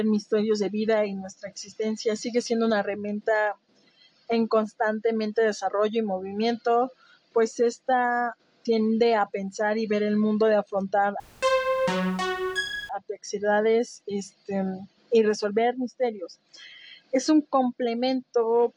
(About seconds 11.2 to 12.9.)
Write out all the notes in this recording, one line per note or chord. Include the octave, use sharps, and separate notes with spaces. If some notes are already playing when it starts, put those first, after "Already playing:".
C5
F#3
F#4
G#6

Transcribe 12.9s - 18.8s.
adversidades este, y resolver misterios. Es un complemento,